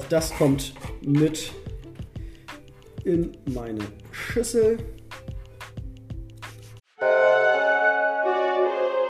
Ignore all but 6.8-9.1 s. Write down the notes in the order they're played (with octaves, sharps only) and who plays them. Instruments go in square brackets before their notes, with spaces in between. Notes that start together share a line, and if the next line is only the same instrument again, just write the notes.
[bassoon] C3 [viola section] A4 F#5 [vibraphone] D#5 [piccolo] F#6
[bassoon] C#4
[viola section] F#4 D5 [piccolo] D6
[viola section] G#4 C5 [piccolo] A#5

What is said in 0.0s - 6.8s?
das kommt mit in meine Schüssel.